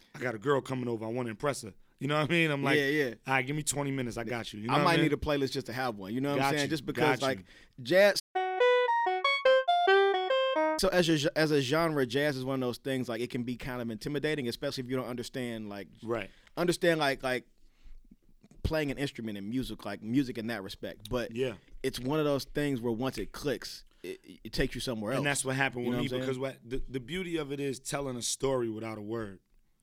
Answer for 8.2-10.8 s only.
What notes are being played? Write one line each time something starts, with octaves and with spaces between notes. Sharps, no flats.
F#4
B4
A#5
F#4
C#6
C5
F5
G4
F#4
C5
D#4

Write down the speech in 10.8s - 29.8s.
So as a as a genre, jazz is one of those things like it can be kind of intimidating, especially if you don't understand like Right. understand like like playing an instrument and music, like music in that respect. But Yeah. it's one of those things where once it clicks, it, it takes you somewhere else. And that's what happened You with know me because what the, the beauty of it is telling a story without a word.